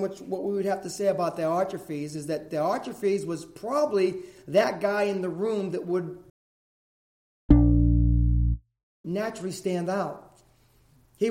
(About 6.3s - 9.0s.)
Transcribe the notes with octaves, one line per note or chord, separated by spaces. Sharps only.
A#1 D4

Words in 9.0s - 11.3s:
naturally stand out. He